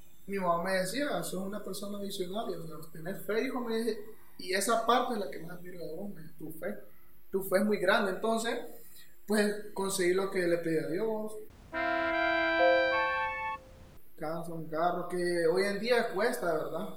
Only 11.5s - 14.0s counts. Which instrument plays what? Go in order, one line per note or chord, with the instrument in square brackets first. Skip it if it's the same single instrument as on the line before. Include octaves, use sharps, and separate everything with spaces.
[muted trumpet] C4 [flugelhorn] E4 [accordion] F5
[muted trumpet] G5
[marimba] C5 F5
[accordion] A5 C#6